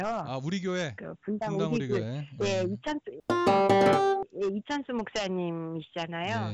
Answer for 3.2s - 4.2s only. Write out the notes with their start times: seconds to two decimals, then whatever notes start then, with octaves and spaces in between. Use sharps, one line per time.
3.30 F4
3.46 D2 G3
3.69 G3
3.81 D3 F3
3.93 G4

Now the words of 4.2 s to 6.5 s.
예, 이찬수 목사님이시잖아요.